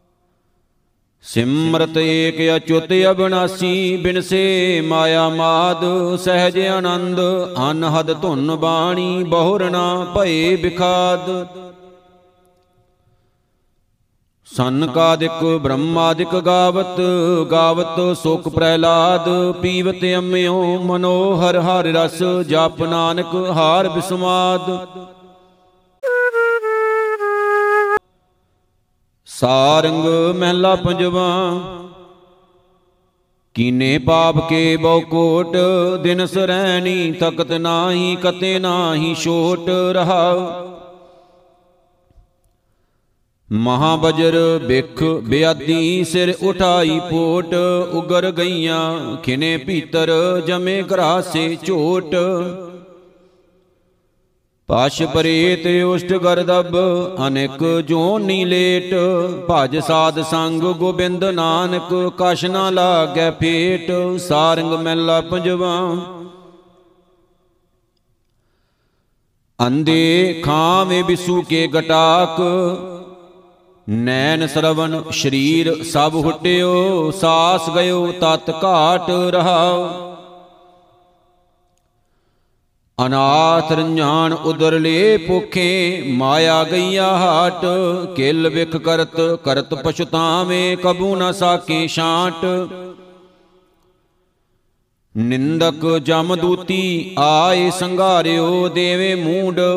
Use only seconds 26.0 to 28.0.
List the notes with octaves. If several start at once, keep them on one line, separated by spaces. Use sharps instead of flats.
C#5
B4
A#4
A4
G#4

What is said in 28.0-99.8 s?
ਸਾਰੰਗ ਮਹਿਲਾ ਪੰਜਵਾ ਕੀਨੇ ਪਾਪ ਕੇ ਬਹੁ ਕੋਟ, ਦਿਨ ਸਰੈਣੀ ਤਖਤ ਨਾਹੀ, ਕਤੇ ਨਾਹੀ ਛੋਟ ਰਹਾਉ। ਮਹਾਬਜਰ ਬਿਖ ਬਿਆਦੀ ਸਿਰ ਉਠਾਈ ਪੋਟ, ਉਗਰ ਗਈਆਂ ਖਿਨੇ ਭੀਤਰ ਜਮੇ ਘਰਾਸੇ ਝੋਟ। ਪਾਸ਼ ਪਰੇਤ ਉਸ਼ਟ ਗਰਦਬ, ਅਨੇਕ ਜੋਨੀ ਲੇਟ। ਭਜ ਸਾਧ ਸੰਗ ਗੋਬਿੰਦ ਨਾਨਕ, ਕਛ ਨਾ ਲਾਗੈ ਫੇਟ ਸਾਰੰਗ ਮਹਿਲਾ ਪੰਜਵਾ। ਅੰਦੇ ਖਾਵੇਂ ਬਿਸੂ ਕੇ ਗਟਾਕ। ਨੈਣ ਸਰਵਨ ਸ਼ਰੀਰ ਸਭ ਹੁਟਿਓ, ਸਾਸ ਗਇਓ ਤਤ ਘਾਟ ਰਹਾਉ ਅਨਾਥ ਰੰਝਾਨ ਉਦਰ ਲੇ ਭੁਖੇ, ਮਾਇਆ ਗਈਆ ਹਾਟ, ਕਿਲ ਵਿਖ ਕਰਤ ਕਰਤ ਪਛਤਾਵੇਂ, ਕਬੂ ਨ ਸਾਕੇ ਛਾਂਟ। ਨਿੰਦਕ ਜਮਦੂਤੀ ਆਏ ਸੰਘਾਰਿਓ, ਦੇਵੇ ਮੂੰਡ